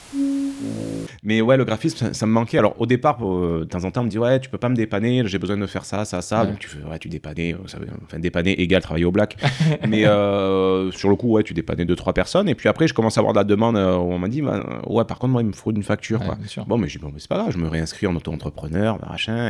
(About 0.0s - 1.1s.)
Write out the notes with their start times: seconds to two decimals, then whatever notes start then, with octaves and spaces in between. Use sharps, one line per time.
0.13 C#4
0.60 A1